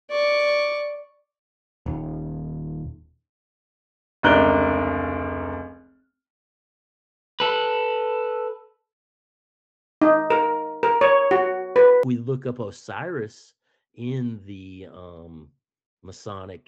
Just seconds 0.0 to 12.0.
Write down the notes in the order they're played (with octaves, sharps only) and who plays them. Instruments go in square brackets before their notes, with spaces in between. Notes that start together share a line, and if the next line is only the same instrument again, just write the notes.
[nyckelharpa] D5 C#6
[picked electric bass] D#1
[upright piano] F1 C#2 D4 A#4 F#6 G7
[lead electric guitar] A4 B4
[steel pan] D#4
A#4
A#4
C#5
F#4
B4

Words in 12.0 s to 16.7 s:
we look up Osiris in the um, Masonic